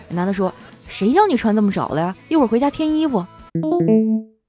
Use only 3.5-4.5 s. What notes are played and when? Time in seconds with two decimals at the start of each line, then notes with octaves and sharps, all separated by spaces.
3.55 E3
3.63 D#4
3.72 F4
3.80 E3
3.88 A3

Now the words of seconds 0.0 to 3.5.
男的说谁叫你穿这么少了呀？一会儿回家添衣服。